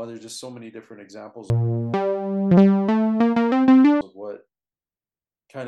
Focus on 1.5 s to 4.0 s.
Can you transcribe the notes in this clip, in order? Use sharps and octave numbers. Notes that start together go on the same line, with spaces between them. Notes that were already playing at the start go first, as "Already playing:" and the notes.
Already playing: A#2
G3
F3
G3
A3
A#3
A#3
C4
C4
D4